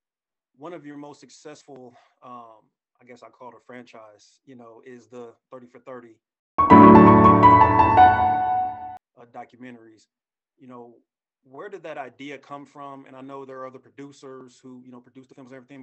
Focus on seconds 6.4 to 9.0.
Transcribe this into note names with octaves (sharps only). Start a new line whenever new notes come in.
C#6
A2 F#3 A3 D4 B5
C#6
A5
C#6
C#6
B5
A5
A5
F#5